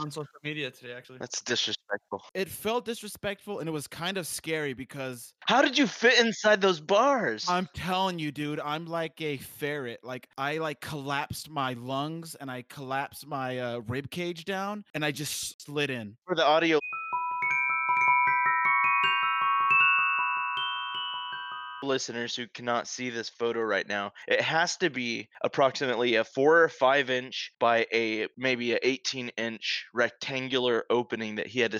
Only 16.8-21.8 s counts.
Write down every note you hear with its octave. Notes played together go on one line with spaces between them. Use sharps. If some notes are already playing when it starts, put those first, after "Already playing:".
Already playing: D#7
E6
B5
B5
C#7
G6 D7
E6
B5
D7
C#7
B5
G6 B6
E6 A#6
C#6 C#7
C#6 D#7
G6 F7
E6
C#6
C#6
E7
F#6 F7
D#6
B5
B5
F#6 G7
D#6
B5 F#7
B5
G6
D#6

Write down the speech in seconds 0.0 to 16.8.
it on social media today, actually. That's disrespectful. it felt disrespectful and it was kind of scary because How did you fit inside those bars? i'm telling you dude i'm like a ferret like i like collapsed my lungs and i collapsed my uh, rib cage down and i just slid in For the audio